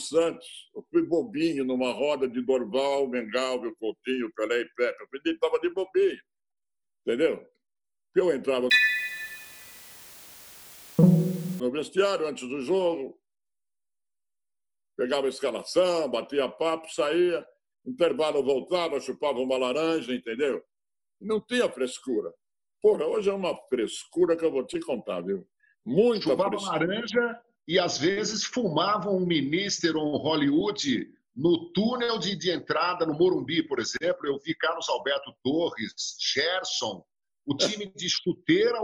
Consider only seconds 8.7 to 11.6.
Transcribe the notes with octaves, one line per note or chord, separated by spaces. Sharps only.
A6 B6 D#7
E3 F#3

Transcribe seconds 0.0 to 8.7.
Santos. Eu fui bobinho numa roda de Dorval, Mengalvio, Coutinho, Pelé e Pepe. Eu estava de bobinho. Entendeu? Eu entrava